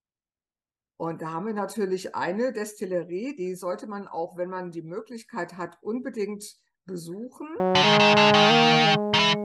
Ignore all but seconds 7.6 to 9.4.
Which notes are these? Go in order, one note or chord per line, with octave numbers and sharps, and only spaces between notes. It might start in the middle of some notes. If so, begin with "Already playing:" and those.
Already playing: F#3
D3
D#3 G#3
D#3
D3
D#3
A#3
G#3
D#3
E3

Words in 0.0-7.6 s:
Und da haben wir natürlich eine Destillerie, die sollte man auch, wenn man die Möglichkeit hat, unbedingt besuchen.